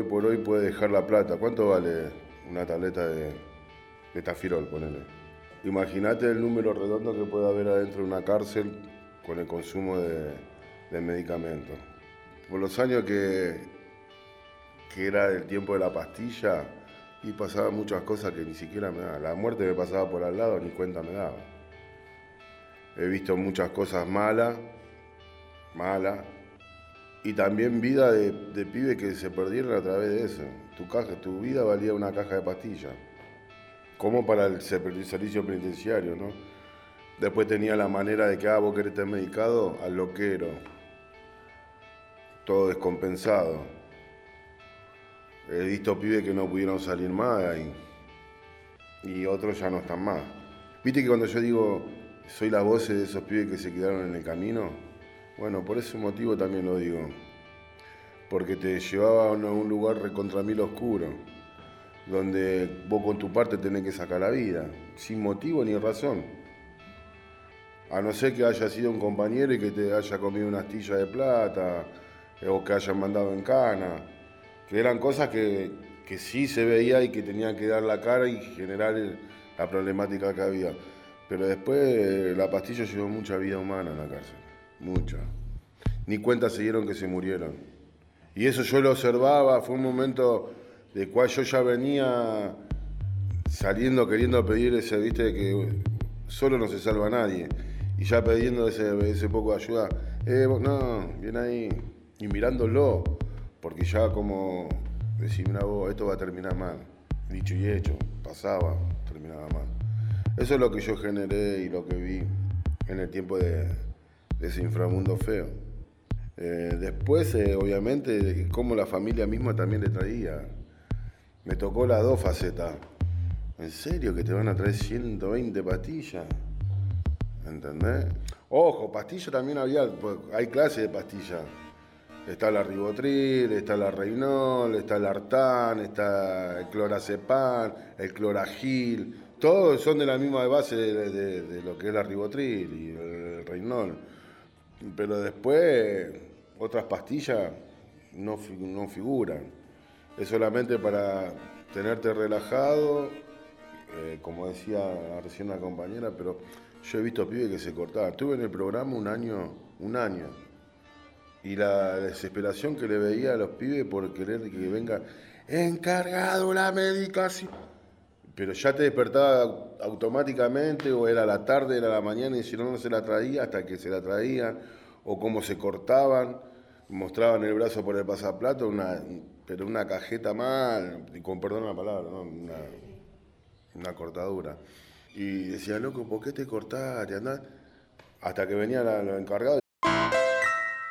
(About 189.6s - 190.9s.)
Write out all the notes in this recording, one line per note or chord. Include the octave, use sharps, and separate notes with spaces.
A#1 E4 C6
C5 E5
E6 A#6 B6